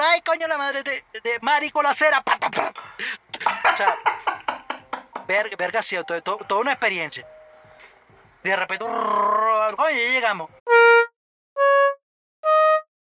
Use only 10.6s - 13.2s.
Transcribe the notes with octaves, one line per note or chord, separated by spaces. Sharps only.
A#4
C#5
D#5